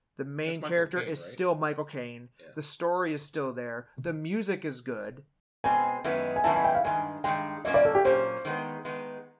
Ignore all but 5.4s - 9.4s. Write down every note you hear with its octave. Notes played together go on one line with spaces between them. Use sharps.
B2 G#3 C4 G#5
F#2 D#3 G#3 B3 E4
G#5
F#2 D#3 G#3 B3 E4 A5
G#5
G5
F5
G2 D#3 G#3 G#5
G2 D#3 G#3 G5
A#2 F#3 A#3 C#4 D#5
D5
A4
G4
A#2 F#3 A#3 C#4 C5
D#3 G#3 B3
D#3 G#3 B3